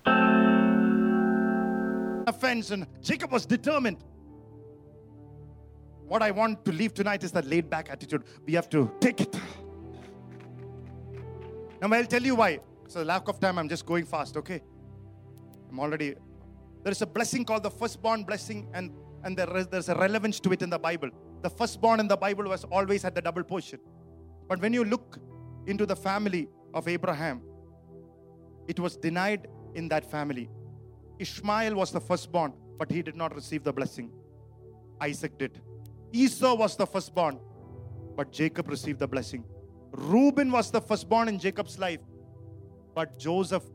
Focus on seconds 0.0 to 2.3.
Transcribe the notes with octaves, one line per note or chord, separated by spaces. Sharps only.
F#3 A3 C4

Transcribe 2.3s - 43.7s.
a fence, and Jacob was determined. What I want to leave tonight is that laid back attitude. We have to take it. Now, I'll tell you why. So, lack of time, I'm just going fast, okay? I'm already. There is a blessing called the firstborn blessing, and, and there is, there's a relevance to it in the Bible. The firstborn in the Bible was always at the double portion. But when you look into the family of Abraham, it was denied in that family. Ishmael was the firstborn, but he did not receive the blessing. Isaac did. Esau was the firstborn, but Jacob received the blessing. Reuben was the firstborn in Jacob's life, but Joseph,